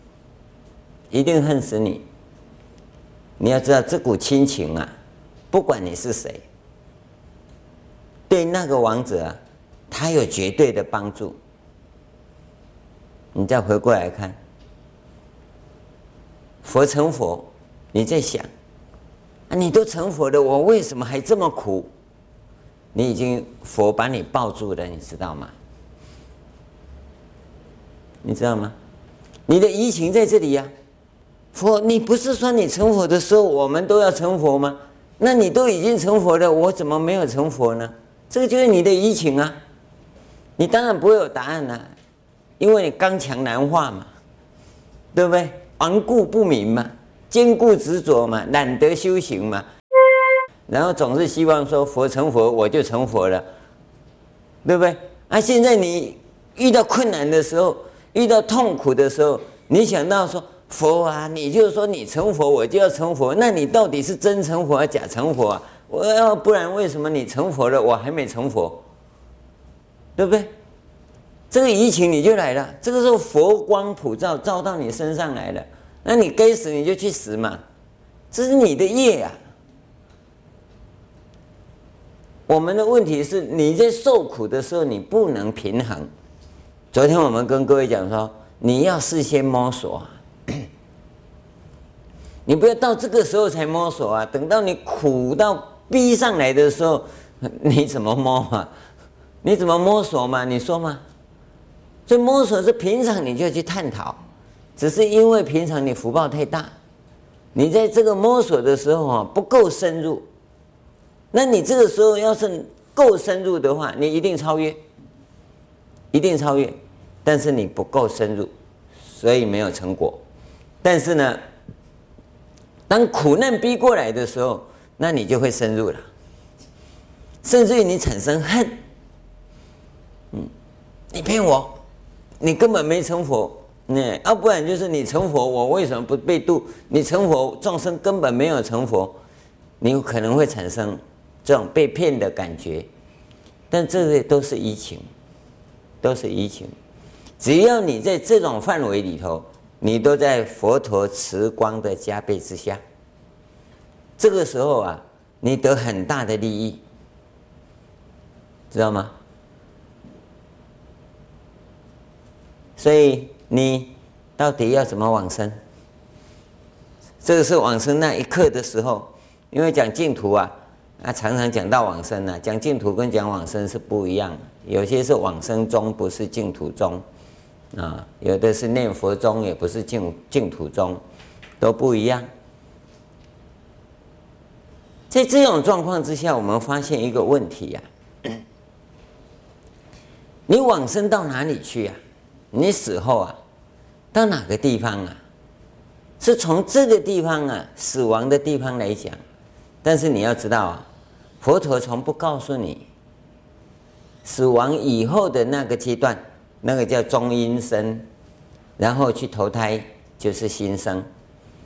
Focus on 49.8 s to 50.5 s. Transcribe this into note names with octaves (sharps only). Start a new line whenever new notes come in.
C5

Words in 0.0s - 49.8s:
一定恨死你。你要知道，这股亲情啊，不管你是谁，对那个王者。他有绝对的帮助。你再回过来看，佛成佛，你在想啊，你都成佛了，我为什么还这么苦？你已经佛把你抱住了，你知道吗？你知道吗？你的移情在这里呀、佛，你不是说你成佛的时候，我们都要成佛吗？那你都已经成佛了，我怎么没有成佛呢？这个就是你的移情啊。你当然不会有答案了，因为你刚强难化嘛，对不对？顽固不明嘛，坚固执着嘛，懒得修行嘛，